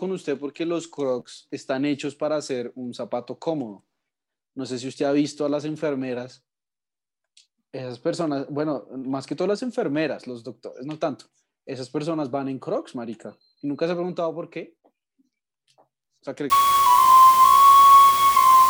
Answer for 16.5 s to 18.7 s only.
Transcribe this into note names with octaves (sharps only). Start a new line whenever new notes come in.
C#6
B5
C6
C#6
C6